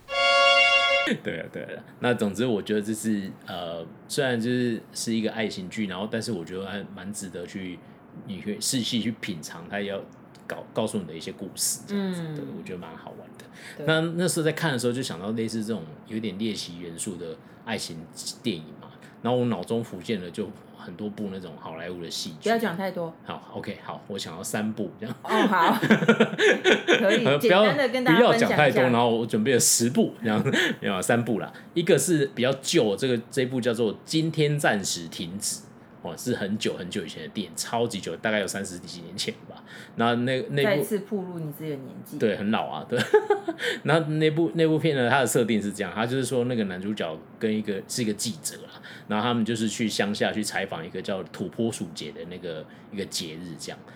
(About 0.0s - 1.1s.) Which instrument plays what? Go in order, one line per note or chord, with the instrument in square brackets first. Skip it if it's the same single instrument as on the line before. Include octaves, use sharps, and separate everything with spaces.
[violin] C#5 F5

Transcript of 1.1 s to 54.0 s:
对，啊，对啊。那总之，我觉得这是呃，虽然就是是一个爱情剧，然后，但是我觉得还蛮值得去，你可以细细去品尝他要告告诉你的一些故事，这样子。对，我觉得蛮好玩的。那那时候在看的时候，就想到类似这种有点猎奇元素的爱情电影嘛。然后我脑中浮现了就很多部那种好莱坞的戏剧。不要讲太多。好，OK，好，我想要三部这样。哦，好，可以简单的跟大家分享一下。不要讲太多，然后我准备了十部，这样没有三部啦。一个是比较旧，这个这部叫做《今天暂时停止》。哦，是很久很久以前的电影，超级久，大概有三十几年前吧。那那那部再次暴露你自己的年纪，对，很老啊，对。然后那部那部片呢，它的设定是这样，它就是说那个男主角跟一个是一个记者啊，然后他们就是去乡下去采访一个叫土坡鼠节的那个一个节日，这样。